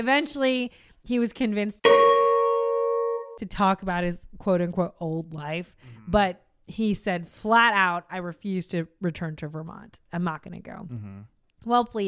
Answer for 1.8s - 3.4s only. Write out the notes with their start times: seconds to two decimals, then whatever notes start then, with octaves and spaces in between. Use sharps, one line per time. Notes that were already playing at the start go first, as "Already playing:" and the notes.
1.85 A#4 C#5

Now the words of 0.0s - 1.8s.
eventually he was convinced